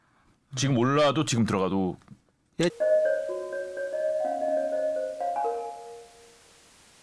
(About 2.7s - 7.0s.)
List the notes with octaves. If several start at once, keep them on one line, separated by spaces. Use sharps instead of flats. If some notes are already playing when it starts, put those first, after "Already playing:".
Already playing: A#4
C5 D#5
C5 C#5
F#4
C#5
C#5
D#5
C#5
D#5
F#5
C#4 F5
D#5
C#4
C#5
C5 D#5
C5
C#5 F5
G#5
A#4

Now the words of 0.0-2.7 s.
지금 올라도 지금 들어가도 예,